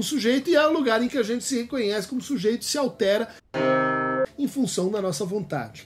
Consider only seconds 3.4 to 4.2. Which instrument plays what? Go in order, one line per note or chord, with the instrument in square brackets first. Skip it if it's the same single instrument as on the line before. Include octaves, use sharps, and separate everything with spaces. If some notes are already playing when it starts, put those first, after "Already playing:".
[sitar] C3 D#3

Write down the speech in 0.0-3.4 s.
sujeito e é o lugar em que a gente se reconhece como sujeito se altera